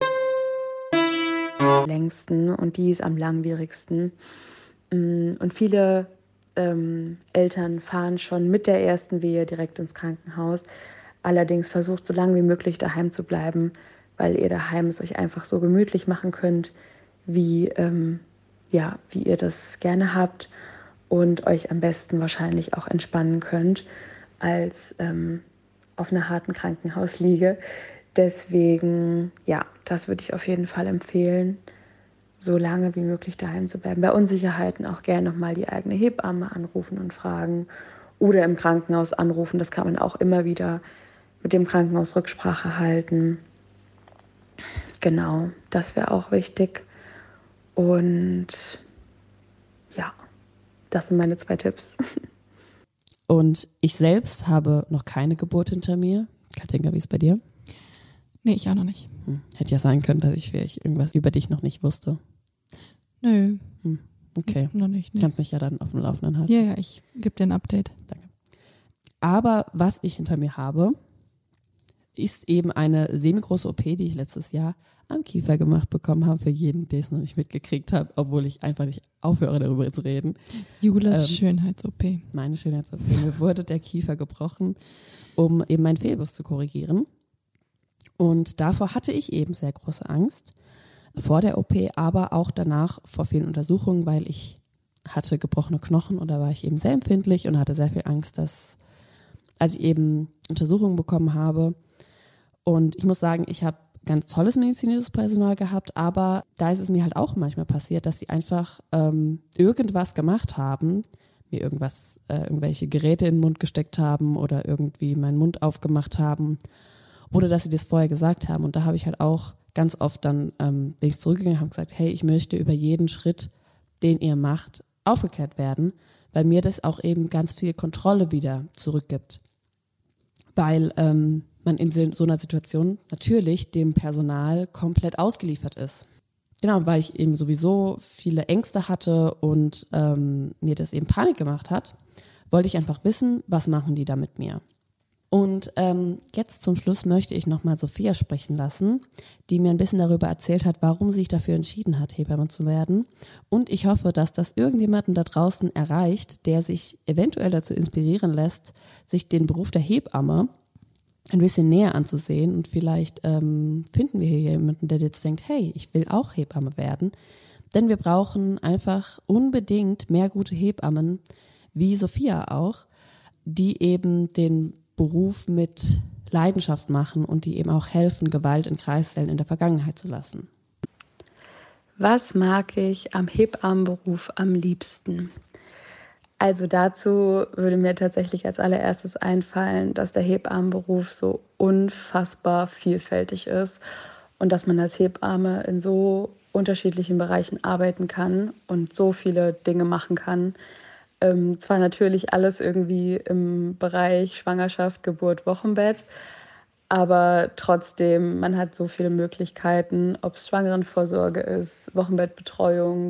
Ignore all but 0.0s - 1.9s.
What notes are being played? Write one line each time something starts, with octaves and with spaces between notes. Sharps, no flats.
C5
E4
C#3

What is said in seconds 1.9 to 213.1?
längsten und die ist am langwierigsten. Mm, und viele ähm, Eltern fahren schon mit der ersten Wehe direkt ins Krankenhaus. Allerdings versucht so lange wie möglich daheim zu bleiben, weil ihr daheim es euch einfach so gemütlich machen könnt, wie, ähm, ja, wie ihr das gerne habt und euch am besten wahrscheinlich auch entspannen könnt als ähm, auf einer harten Krankenhausliege. Deswegen, ja, das würde ich auf jeden Fall empfehlen so lange wie möglich daheim zu bleiben. Bei Unsicherheiten auch gerne nochmal die eigene Hebamme anrufen und fragen oder im Krankenhaus anrufen. Das kann man auch immer wieder mit dem Krankenhaus Rücksprache halten. Genau, das wäre auch wichtig. Und ja, das sind meine zwei Tipps. Und ich selbst habe noch keine Geburt hinter mir. Katinka, wie ist es bei dir? Nee, ich auch noch nicht. Hm. Hätte ja sein können, dass ich vielleicht irgendwas über dich noch nicht wusste. Nö. Hm. Okay. Noch nicht. Nee. Kannst mich ja dann auf dem Laufenden halten. Ja, ja, ich gebe dir ein Update. Danke. Aber was ich hinter mir habe, ist eben eine semi-große OP, die ich letztes Jahr am Kiefer gemacht bekommen habe, für jeden, der es noch nicht mitgekriegt hat, obwohl ich einfach nicht aufhöre, darüber zu reden. Julas ähm, Schönheits-OP. Meine Schönheits-OP. Mir wurde der Kiefer gebrochen, um eben meinen Fehlbus zu korrigieren. Und davor hatte ich eben sehr große Angst vor der OP, aber auch danach vor vielen Untersuchungen, weil ich hatte gebrochene Knochen und da war ich eben sehr empfindlich und hatte sehr viel Angst, dass, als ich eben Untersuchungen bekommen habe. Und ich muss sagen, ich habe ganz tolles medizinisches Personal gehabt, aber da ist es mir halt auch manchmal passiert, dass sie einfach ähm, irgendwas gemacht haben, mir irgendwas, äh, irgendwelche Geräte in den Mund gesteckt haben oder irgendwie meinen Mund aufgemacht haben oder dass sie das vorher gesagt haben. Und da habe ich halt auch ganz oft dann ähm, bin ich zurückgegangen und habe gesagt, hey, ich möchte über jeden Schritt, den ihr macht, aufgeklärt werden, weil mir das auch eben ganz viel Kontrolle wieder zurückgibt. Weil ähm, man in so einer Situation natürlich dem Personal komplett ausgeliefert ist. Genau, weil ich eben sowieso viele Ängste hatte und ähm, mir das eben Panik gemacht hat, wollte ich einfach wissen, was machen die da mit mir. Und ähm, jetzt zum Schluss möchte ich nochmal Sophia sprechen lassen, die mir ein bisschen darüber erzählt hat, warum sie sich dafür entschieden hat, Hebamme zu werden. Und ich hoffe, dass das irgendjemanden da draußen erreicht, der sich eventuell dazu inspirieren lässt, sich den Beruf der Hebamme ein bisschen näher anzusehen. Und vielleicht ähm, finden wir hier jemanden, der jetzt denkt, hey, ich will auch Hebamme werden. Denn wir brauchen einfach unbedingt mehr gute Hebammen, wie Sophia auch, die eben den Beruf mit Leidenschaft machen und die eben auch helfen, Gewalt in Kreissälen in der Vergangenheit zu lassen. Was mag ich am Hebammenberuf am liebsten? Also dazu würde mir tatsächlich als allererstes einfallen, dass der Hebammenberuf so unfassbar vielfältig ist und dass man als Hebamme in so unterschiedlichen Bereichen arbeiten kann und so viele Dinge machen kann, ähm, zwar natürlich alles irgendwie im Bereich Schwangerschaft, Geburt, Wochenbett, aber trotzdem, man hat so viele Möglichkeiten, ob es Schwangerenvorsorge ist, Wochenbettbetreuung,